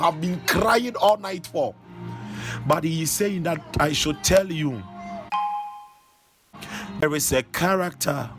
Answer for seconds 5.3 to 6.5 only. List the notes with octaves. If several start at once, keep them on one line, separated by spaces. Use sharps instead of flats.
G#5 C6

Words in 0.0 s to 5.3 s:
have been crying all night for. But he is saying that I should tell you